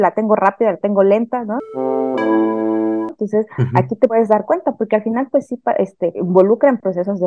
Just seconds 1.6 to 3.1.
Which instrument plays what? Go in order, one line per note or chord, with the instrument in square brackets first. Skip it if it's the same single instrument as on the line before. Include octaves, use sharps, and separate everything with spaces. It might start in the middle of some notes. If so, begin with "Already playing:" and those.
Already playing: [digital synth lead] A4
[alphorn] C3
[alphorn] A2 [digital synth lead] E4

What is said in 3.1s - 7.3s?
Entonces aquí te puedes dar cuenta porque al final pues sí este, involucran procesos de